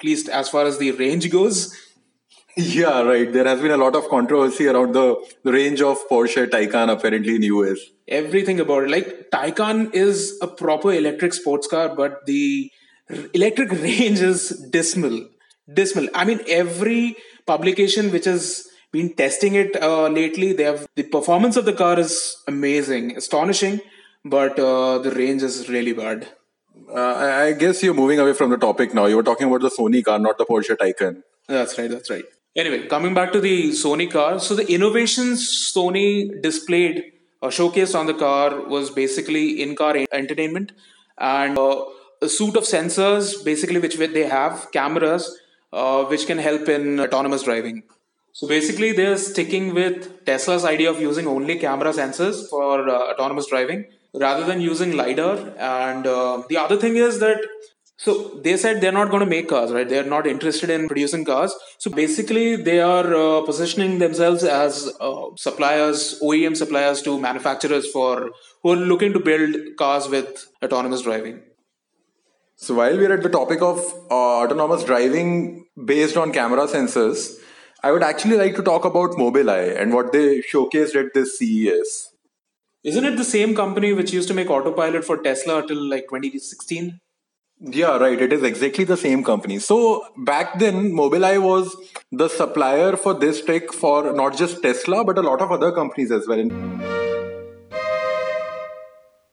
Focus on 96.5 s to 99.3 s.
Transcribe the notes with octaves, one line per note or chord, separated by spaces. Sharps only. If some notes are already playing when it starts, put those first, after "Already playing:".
Already playing: F#2 F#3 A#3
A#4 D5
C5 D#5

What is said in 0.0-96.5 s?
least as far as the range goes. Yeah, right. There has been a lot of controversy around the, the range of Porsche Taycan apparently in US. Everything about it. Like Taycan is a proper electric sports car, but the electric range is dismal. Dismal. I mean, every publication which has been testing it uh, lately. They have the performance of the car is amazing, astonishing, but uh, the range is really bad. Uh, I guess you're moving away from the topic now. You were talking about the Sony car, not the Porsche Taycan. That's right. That's right. Anyway, coming back to the Sony car. So the innovations Sony displayed or showcased on the car was basically in-car entertainment and uh, a suite of sensors, basically which they have cameras, uh, which can help in autonomous driving. So basically, they're sticking with Tesla's idea of using only camera sensors for uh, autonomous driving rather than using LiDAR. And uh, the other thing is that, so they said they're not going to make cars, right? They're not interested in producing cars. So basically, they are uh, positioning themselves as uh, suppliers, OEM suppliers to manufacturers for who are looking to build cars with autonomous driving. So while we're at the topic of uh, autonomous driving based on camera sensors, I would actually like to talk about Mobileye and what they showcased at this CES. Isn't it the same company which used to make autopilot for Tesla till like 2016? Yeah, right. It is exactly the same company. So back then, Mobileye was the supplier for this tech for not just Tesla, but a lot of other companies as well. In